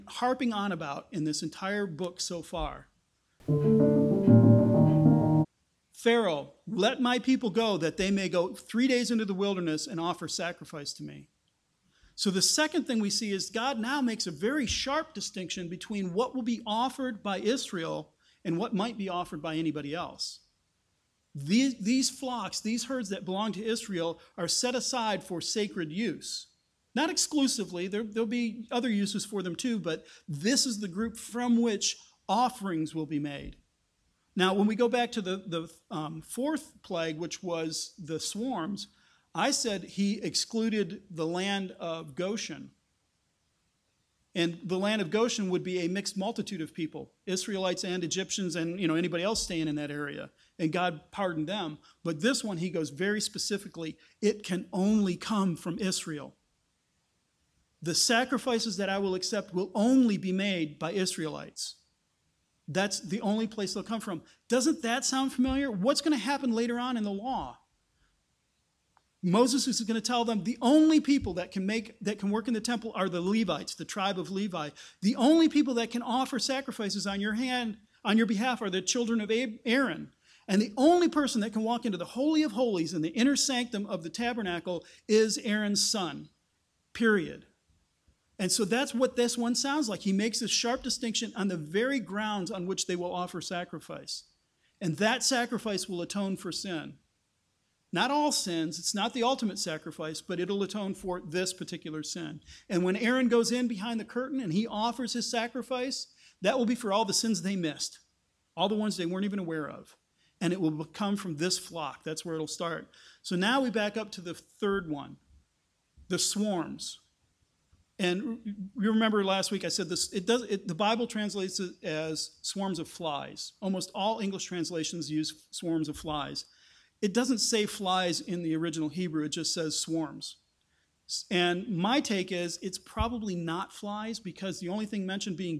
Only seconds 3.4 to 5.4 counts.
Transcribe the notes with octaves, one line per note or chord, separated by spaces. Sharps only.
D3
A3
D4
D4
G3
A#2
A#2
D4
D#3
D#3
A#3
D#3